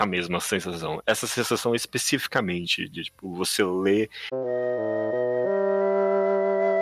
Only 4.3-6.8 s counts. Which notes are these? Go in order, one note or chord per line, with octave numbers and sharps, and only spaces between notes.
C3
B2 D#5
A2
B2
G3
E5